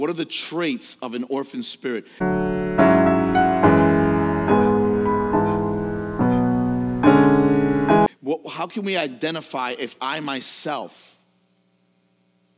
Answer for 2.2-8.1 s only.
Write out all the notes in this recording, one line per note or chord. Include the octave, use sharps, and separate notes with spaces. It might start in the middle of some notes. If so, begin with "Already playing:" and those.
Already playing: D3 F#3 A3
G#2 F#3 C#4 E4 E5
E5
F#5
F#2 E3 G#3
G#2 G#3 B3 G#5
B5
G#2 E3 G#3 A5
B2 F#3 B3
D3 G#3 C#4 G#5
E3 G#3 G#5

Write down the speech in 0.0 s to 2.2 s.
What are the traits of an orphan spirit?